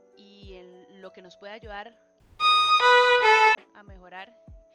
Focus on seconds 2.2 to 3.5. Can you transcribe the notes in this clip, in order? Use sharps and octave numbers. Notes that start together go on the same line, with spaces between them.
D#6
B4
A4